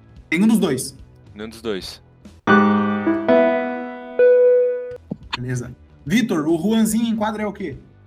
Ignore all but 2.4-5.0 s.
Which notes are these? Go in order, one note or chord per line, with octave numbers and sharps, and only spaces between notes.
G#2 G4 D6 F#6
E4
B3 E5
B4